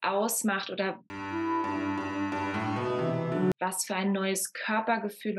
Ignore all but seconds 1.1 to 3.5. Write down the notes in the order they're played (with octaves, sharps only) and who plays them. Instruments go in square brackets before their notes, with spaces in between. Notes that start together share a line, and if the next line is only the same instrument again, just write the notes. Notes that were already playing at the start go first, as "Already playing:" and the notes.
Already playing: [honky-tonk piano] G2
[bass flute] E4
[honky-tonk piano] G2 [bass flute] D4
[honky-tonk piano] G2
G2
A2
B2
[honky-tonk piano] C3 [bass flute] E3
[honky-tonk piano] D3 [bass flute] F#3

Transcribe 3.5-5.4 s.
was für ein neues Körpergefühl